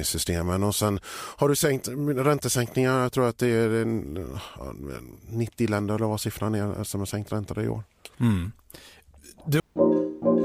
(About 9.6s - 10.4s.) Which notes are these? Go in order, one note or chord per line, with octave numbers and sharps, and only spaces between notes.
F3 A#3 D#4 G4 C5
F3 A#3 D#4 G4 C5